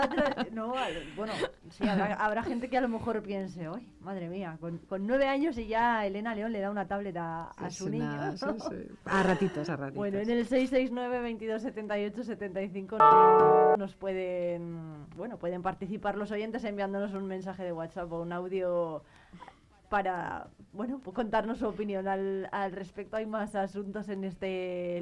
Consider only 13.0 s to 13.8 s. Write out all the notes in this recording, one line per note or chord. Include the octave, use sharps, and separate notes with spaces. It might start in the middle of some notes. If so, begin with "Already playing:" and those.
Already playing: D#3 A4 D5
F#3 F#4
D#3 F#4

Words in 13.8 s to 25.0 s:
nos pueden, bueno, pueden participar los oyentes enviándonos un mensaje de WhatsApp o un audio para, bueno, pues contarnos su opinión al, al respecto. Hay más asuntos en este